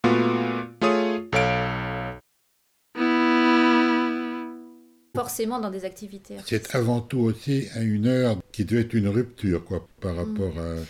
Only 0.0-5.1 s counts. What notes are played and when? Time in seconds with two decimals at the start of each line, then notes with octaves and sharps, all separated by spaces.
0.04 A#2 A3 B3 F4 F#4
0.81 A3 F4 G#4 C#5 D#6
1.32 B1 A4 C#5 F5 D7
2.96 B3 E4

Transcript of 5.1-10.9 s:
forcément dans des activités. artistiques. C'est avant tout aussi à une heure qui devait être une rupture quoi, Mm. par rapport à.